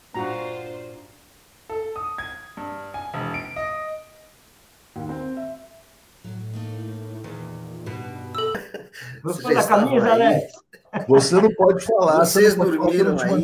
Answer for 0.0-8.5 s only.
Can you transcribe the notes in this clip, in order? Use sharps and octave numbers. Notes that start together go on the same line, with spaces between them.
G2 A#2 D4 F4 F#4 C5 A#5
A4
D#6
G#6
G2
G#5
E1
D7
D#5
D#2
C4
E5
A2 F#3
A3 A#3 D#4
E2 A#2 D#3
G2 B2
A4 E6